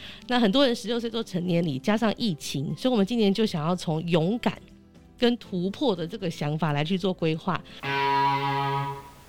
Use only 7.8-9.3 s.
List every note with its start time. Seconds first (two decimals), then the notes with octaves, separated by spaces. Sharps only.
7.84 C#3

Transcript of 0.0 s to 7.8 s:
那很多人十六岁做成年礼，加上疫情，所以我们今年就想要从勇敢。跟突破的这个想法来去做规划，